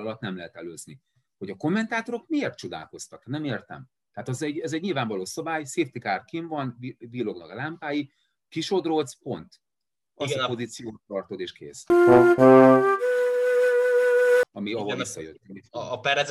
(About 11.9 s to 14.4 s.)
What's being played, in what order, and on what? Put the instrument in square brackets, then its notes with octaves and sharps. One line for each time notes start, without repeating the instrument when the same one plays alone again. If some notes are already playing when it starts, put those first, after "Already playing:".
Already playing: [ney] F4
[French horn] B2
[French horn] C3 [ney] G4
[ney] B4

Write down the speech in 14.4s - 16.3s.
ami ahol visszajött. A, a Perez